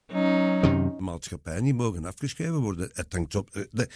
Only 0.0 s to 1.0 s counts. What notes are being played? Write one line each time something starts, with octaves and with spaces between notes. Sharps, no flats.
F#3 C#4 D#4
F#2 C3 D#3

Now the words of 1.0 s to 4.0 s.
maatschappij. Die mogen afgeschreven worden. Het hangt op.